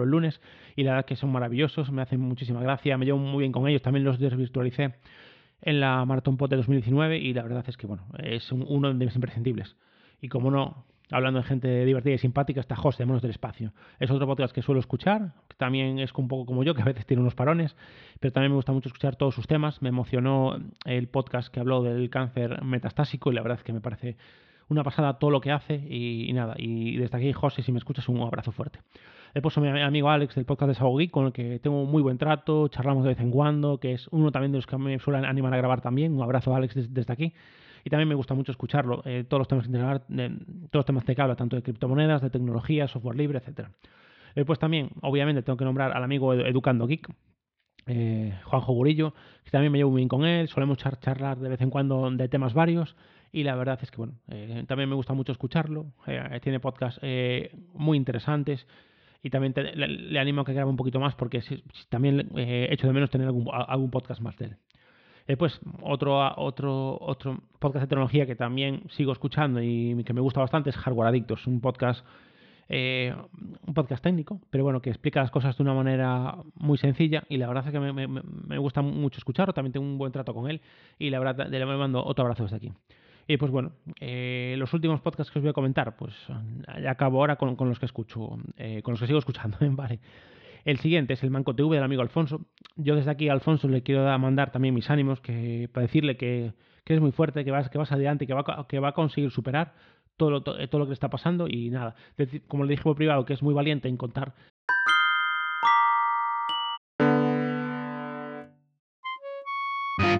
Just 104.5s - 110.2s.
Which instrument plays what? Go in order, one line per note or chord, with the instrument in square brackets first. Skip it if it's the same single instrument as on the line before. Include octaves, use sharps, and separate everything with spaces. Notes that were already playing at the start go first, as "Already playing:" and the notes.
[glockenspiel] B5 G6 A6
D#6 F6 C7 G7
A#5 D6 B6
F#7
[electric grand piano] D3 B3
[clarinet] C6
C#5
C#6
[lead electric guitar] G2 F4 [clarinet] D#6